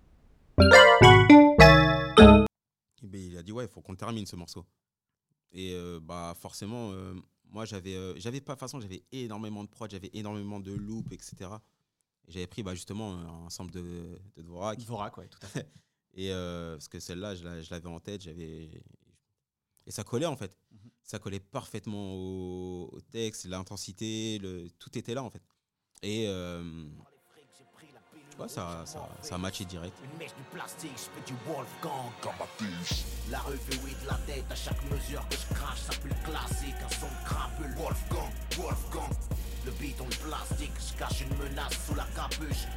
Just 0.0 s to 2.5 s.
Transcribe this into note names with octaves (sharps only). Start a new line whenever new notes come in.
F2 G3 F6
A#4 C5 D5 F5 B5
G#1 B2 F#5 B5 C#6
D4
C2 D#3 C#5 E5 G#5 A6
C#2 G#2 G#3 A3 A4 D#6